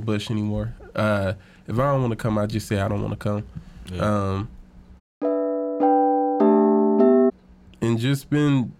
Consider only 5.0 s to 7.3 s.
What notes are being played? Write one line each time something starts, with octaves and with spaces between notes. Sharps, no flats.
D4 B4 E5
D4 B4 G5
A3 D4 G4 E5 A5
B3 G4 E5